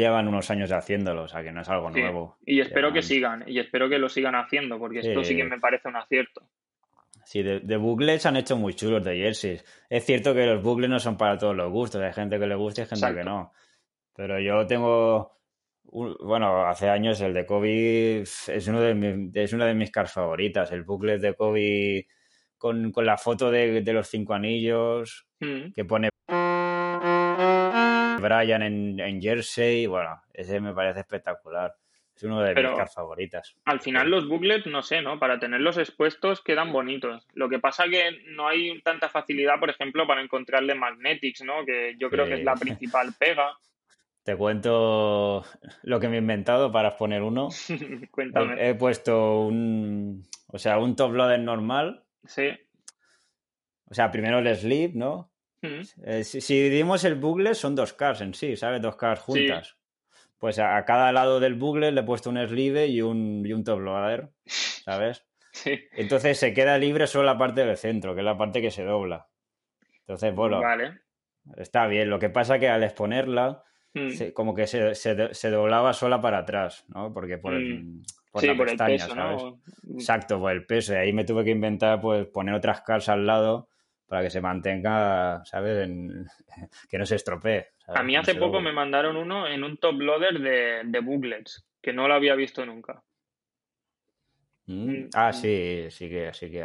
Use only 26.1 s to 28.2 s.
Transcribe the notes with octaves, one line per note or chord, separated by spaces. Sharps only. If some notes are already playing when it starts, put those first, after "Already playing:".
F3
F3
F#3
A#3